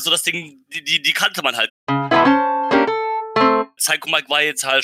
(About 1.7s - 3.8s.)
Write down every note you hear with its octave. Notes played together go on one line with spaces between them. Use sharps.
C#3
A2 E3 F#3 G#3 B3 E4
C#4 C5 A5
A#3 C#4 D4 G4 A#4
A4
A3 C4